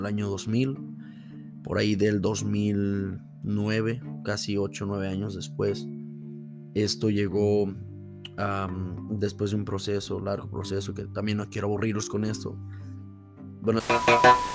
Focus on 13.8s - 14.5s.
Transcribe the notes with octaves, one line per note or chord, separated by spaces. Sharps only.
A#2
A#2
B2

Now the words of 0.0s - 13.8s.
el año 2000, por ahí del 2009, casi 8 o 9 años después. Esto llegó después de un proceso, largo proceso, que también no quiero aburrirlos con esto. Bueno,